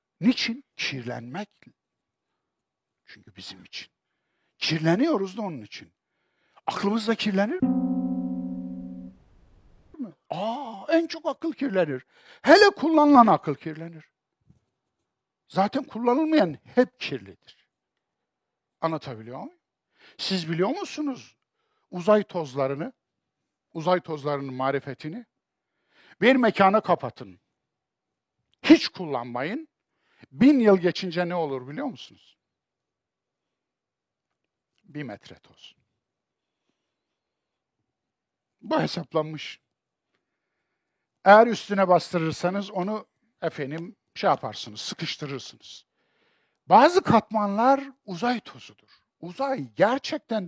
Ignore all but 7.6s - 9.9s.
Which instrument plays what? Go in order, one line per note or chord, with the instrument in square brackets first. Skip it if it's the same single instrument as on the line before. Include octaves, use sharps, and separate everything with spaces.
[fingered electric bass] F#3 B3 C4